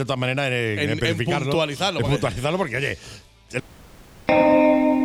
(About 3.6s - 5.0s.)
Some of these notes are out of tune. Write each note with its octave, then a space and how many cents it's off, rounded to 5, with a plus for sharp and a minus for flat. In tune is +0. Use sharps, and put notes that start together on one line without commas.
C4 +0 D#4 -25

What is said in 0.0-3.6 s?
todas maneras en, puntualizarlo, porque- puntualizarlo porque, oye, es